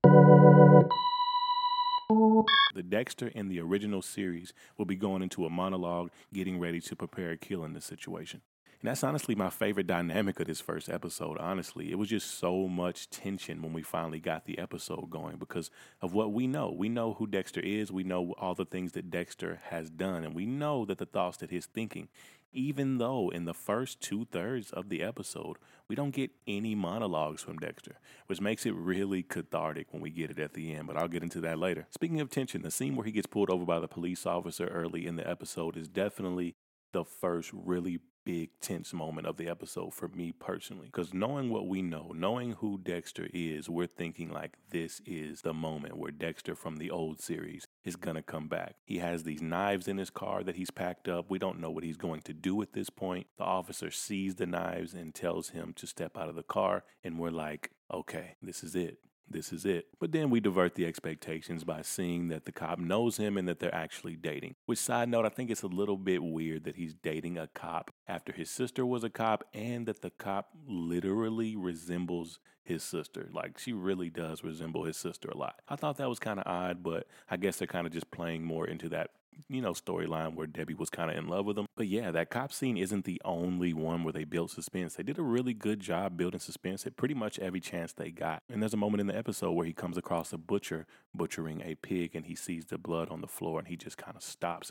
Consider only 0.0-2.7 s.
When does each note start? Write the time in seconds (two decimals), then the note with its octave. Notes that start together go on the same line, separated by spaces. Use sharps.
0.04 D3 F#3 B4
0.91 B5
2.10 A3
2.48 C#6 G#6 A6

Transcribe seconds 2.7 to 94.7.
the Dexter in the original series, will be going into a monologue, getting ready to prepare a kill in this situation. And that's honestly my favorite dynamic of this first episode. Honestly, it was just so much tension when we finally got the episode going because of what we know. We know who Dexter is, we know all the things that Dexter has done, and we know that the thoughts that he's thinking. Even though in the first two thirds of the episode, we don't get any monologues from Dexter, which makes it really cathartic when we get it at the end, but I'll get into that later. Speaking of tension, the scene where he gets pulled over by the police officer early in the episode is definitely the first really big tense moment of the episode for me personally. Because knowing what we know, knowing who Dexter is, we're thinking like this is the moment where Dexter from the old series is going to come back. He has these knives in his car that he's packed up. We don't know what he's going to do at this point. The officer sees the knives and tells him to step out of the car. And we're like, okay, this is it this is it. But then we divert the expectations by seeing that the cop knows him and that they're actually dating. Which, side note, I think it's a little bit weird that he's dating a cop after his sister was a cop and that the cop literally resembles his sister. Like, she really does resemble his sister a lot. I thought that was kind of odd, but I guess they're kind of just playing more into that you know, storyline where Debbie was kind of in love with him. But yeah, that cop scene isn't the only one where they built suspense. They did a really good job building suspense at pretty much every chance they got. And there's a moment in the episode where he comes across a butcher butchering a pig and he sees the blood on the floor and he just kind of stops